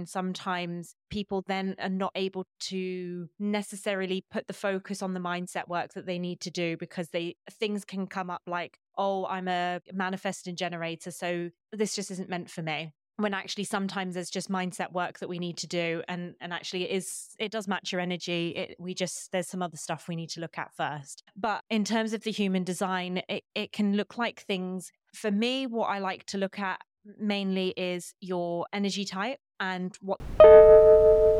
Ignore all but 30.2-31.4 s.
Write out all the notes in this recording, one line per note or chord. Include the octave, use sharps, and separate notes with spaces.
A4 D#5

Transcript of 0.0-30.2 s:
Sometimes people then are not able to necessarily put the focus on the mindset work that they need to do because they things can come up like, oh, I'm a manifesting generator, so this just isn't meant for me when actually sometimes there's just mindset work that we need to do and and actually it is it does match your energy. It, we just there's some other stuff we need to look at first. But in terms of the human design it, it can look like things. For me what i like to look at mainly is your energy type and what